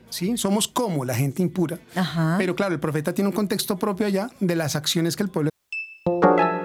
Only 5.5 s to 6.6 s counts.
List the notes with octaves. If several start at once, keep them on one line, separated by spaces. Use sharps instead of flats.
E7
F3
F3 F#3 D4 F#4 G#4 A#4
E5 G#5 A5 E6